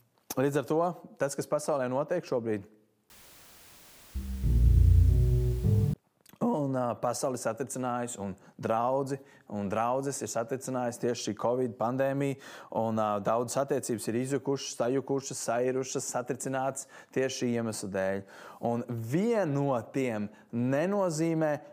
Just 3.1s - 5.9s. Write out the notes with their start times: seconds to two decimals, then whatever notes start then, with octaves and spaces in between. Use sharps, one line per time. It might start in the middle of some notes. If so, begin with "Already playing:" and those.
4.15 C2
4.43 A#1 D#2 D3
4.62 F2
5.09 B2
5.64 C2 G#2 D3 G3